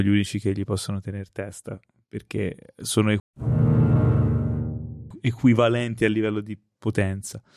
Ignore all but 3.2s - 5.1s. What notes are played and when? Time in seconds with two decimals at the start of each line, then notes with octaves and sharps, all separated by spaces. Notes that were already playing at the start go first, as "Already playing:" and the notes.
3.39 A#1 D#2 G#2 B2 D3 D#3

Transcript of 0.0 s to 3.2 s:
gli unici che gli possono tenere testa perché sono